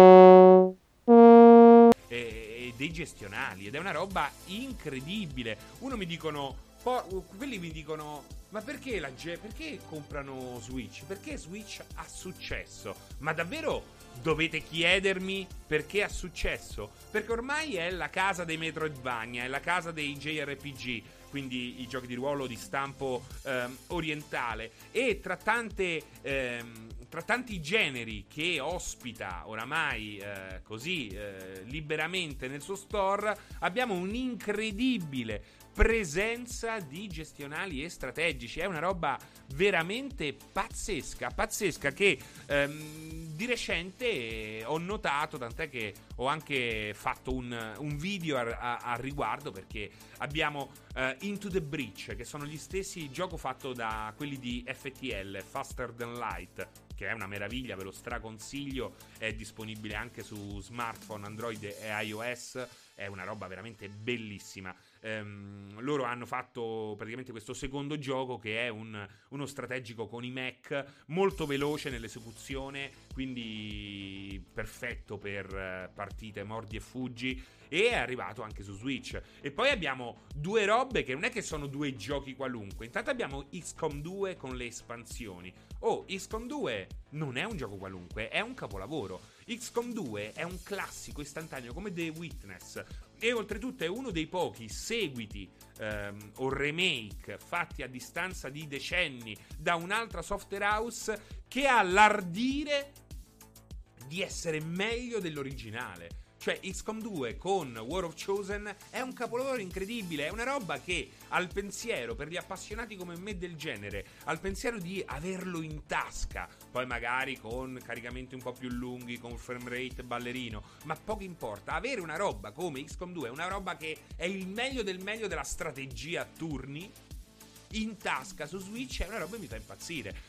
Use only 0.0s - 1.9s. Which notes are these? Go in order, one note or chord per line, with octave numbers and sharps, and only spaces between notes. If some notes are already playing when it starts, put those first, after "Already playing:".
Already playing: F#3
A#3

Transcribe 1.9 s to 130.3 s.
e dei gestionali ed è una roba incredibile. Uno mi dicono, po- quelli mi dicono ma perché la gente perché comprano Switch? Perché Switch ha successo? Ma davvero dovete chiedermi perché ha successo? Perché ormai è la casa dei Metroidvania, è la casa dei JRPG, quindi i giochi di ruolo di stampo ehm, orientale e tra tante ehm, tra tanti generi che ospita oramai eh, così eh, liberamente nel suo store, abbiamo un incredibile presenza di gestionali e strategici. È una roba veramente pazzesca, pazzesca che ehm, di recente ho notato, tant'è che ho anche fatto un, un video al riguardo perché abbiamo uh, Into the Breach, che sono gli stessi gioco fatto da quelli di FTL, Faster Than Light, che è una meraviglia, ve lo straconsiglio, è disponibile anche su smartphone, Android e iOS, è una roba veramente bellissima. Um, loro hanno fatto praticamente questo secondo gioco che è un, uno strategico con i mech molto veloce nell'esecuzione, quindi perfetto per eh, partite mordi e fuggi e è arrivato anche su Switch. E poi abbiamo due robe che non è che sono due giochi qualunque. Intanto abbiamo XCOM 2 con le espansioni. Oh, XCOM 2 non è un gioco qualunque, è un capolavoro. XCOM 2 è un classico istantaneo come The Witness. E oltretutto è uno dei pochi seguiti ehm, o remake fatti a distanza di decenni da un'altra software house che ha l'ardire di essere meglio dell'originale. Cioè, XCOM 2 con War of Chosen è un capolavoro incredibile. È una roba che al pensiero, per gli appassionati come me del genere, al pensiero di averlo in tasca, poi magari con caricamenti un po' più lunghi, con frame rate ballerino, ma poco importa. Avere una roba come XCOM 2 è una roba che è il meglio del meglio della strategia a turni in tasca su Switch è una roba che mi fa impazzire.